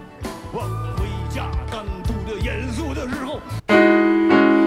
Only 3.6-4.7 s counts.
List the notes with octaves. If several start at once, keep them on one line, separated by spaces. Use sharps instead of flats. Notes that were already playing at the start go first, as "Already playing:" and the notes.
G#3 D#4 E4 F#4
G#3 C#4 F#4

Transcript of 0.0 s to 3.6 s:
我回家单独的严肃的时候，